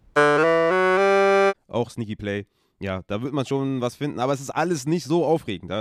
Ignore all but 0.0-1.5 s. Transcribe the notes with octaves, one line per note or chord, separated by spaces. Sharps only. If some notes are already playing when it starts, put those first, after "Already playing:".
D3
D#3
E3
F#3
G3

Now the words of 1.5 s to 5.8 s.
Auch Sneaky Play. Ja, da wird man schon was finden, aber es ist alles nicht so aufregend, ja,